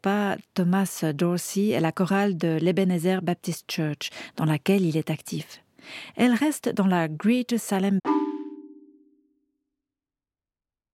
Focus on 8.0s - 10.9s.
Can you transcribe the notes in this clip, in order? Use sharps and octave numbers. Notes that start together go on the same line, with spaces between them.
C4 D4 D#4 G4 A5 B5